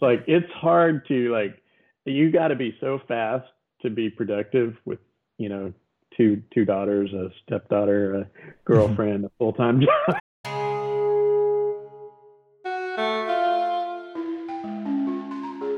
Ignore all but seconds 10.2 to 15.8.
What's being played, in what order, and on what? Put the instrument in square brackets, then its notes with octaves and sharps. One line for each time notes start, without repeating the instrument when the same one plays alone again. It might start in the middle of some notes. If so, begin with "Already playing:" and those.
[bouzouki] C#3 G#3 G#4
[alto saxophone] F#4
A3
F4
[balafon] E4
G5
G#3
C#4
F4
C6
A#5
G#4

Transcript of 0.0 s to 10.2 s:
like it's hard to like you got to be so fast to be productive with you know two two daughters, a stepdaughter, a girlfriend, a full time job.